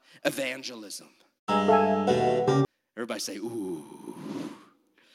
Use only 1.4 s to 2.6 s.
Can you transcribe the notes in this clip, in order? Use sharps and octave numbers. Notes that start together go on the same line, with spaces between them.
G2 G#3 G#5 A#5 E6
A4 E5 F5 G#5
D#2 B2 A3 B4 F#5
C#3 A#3 C#4 G4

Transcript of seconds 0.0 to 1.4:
evangelism.